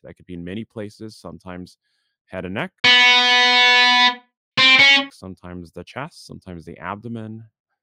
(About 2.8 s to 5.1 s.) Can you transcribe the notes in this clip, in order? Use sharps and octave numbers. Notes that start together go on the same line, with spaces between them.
B3
C4
C#4